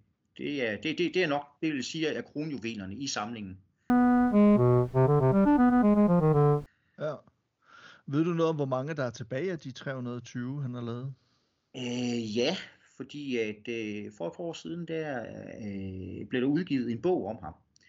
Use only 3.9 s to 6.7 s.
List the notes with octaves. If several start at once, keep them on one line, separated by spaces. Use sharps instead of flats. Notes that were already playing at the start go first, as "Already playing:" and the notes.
Already playing: B3
G#3
B2
C3
D3
C3
G3
D4
B3
B3
G#3
G#3
F3
D#3
D3